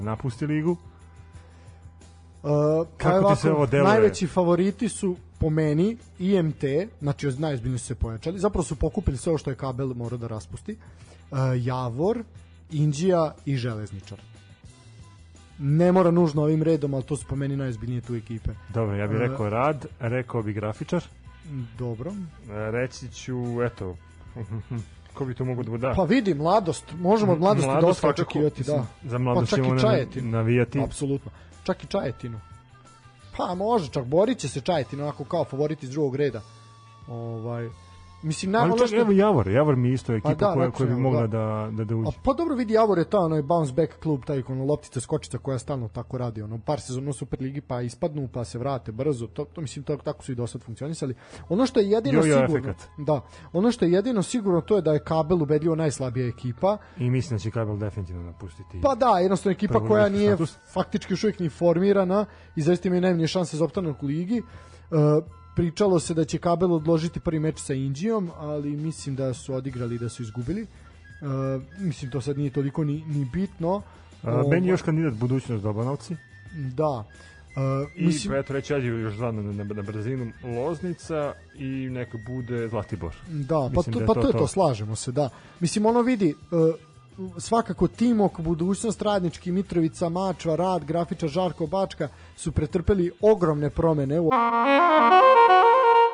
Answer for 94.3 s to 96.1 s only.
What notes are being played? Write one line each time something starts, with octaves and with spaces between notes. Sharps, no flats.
C4
A#3
A#3
C#4
F4
D#4
A#3
F#4
C5
A#4
F#4
A#4
C5
A#4
A#4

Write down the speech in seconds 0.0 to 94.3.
napusti ligu. Uh, Kako pa ti se ovako, ovo deluje? Najveći favoriti su po meni IMT, znači od najozbiljnije su se pojačali. Zapravo su pokupili sve ovo što je kabel morao da raspusti. Uh, Javor, Indija i Železničar. Ne mora nužno ovim redom, ali to su po meni najozbiljnije tu ekipe. Dobro, ja bih E. rekao rad, rekao bi grafičar. Dobro. E, Reći ću, eto, ko bi to mogo da da? Pa vidi, mladost, možemo od mladosti Mladost dosta očekivati, da. mislim, za mladost pa čak ćemo i Čajetinu. navijati. Apsolutno. Čak i Čajetinu. Pa može, čak borit će se Čajetinu, onako kao favorit iz drugog reda. Ovaj, mislim, na, Ali ono čak, što- evo Javor, Javor mi je isto ekipa da, koja, koja bi mogla da. da, da, da uđe. A pa dobro vidi Javor je ta onaj bounce back klub, taj ono loptica skočica koja stalno tako radi, ono par sezona u Superligi pa ispadnu pa se vrate brzo. To, to mislim to, tako su i do sad funkcionisali. Ono što je jedino Jo-jo sigurno, efekat. da, ono što je jedino sigurno to je da je Kabel ubedljivo najslabija ekipa. I mislim da će Kabel definitivno napustiti. Pa da, jednostavno ekipa koja nije status. faktički još uvijek ni formirana i zaista imaju najmanje šanse za opstanak u ligi. E, pričalo se da će Kabel odložiti prvi meč sa Indijom, ali mislim da su odigrali i da su izgubili. Uh, mislim to sad nije toliko ni, ni bitno. A, Ovo- meni je još kandidat budućnost Dobanovci. Da. Uh, I mislim, eto reći, ajde još dva na, na, na brzinu Loznica i neka bude Zlatibor. Da, pa Mislim to, da je pa to to je to, to. slažemo se, da. Mislim, ono vidi, uh, svakako Timok, budućnost Radnički, Mitrovica, Mačva, Rad, Grafičar, Žarko, Bačka su pretrpeli ogromne promene u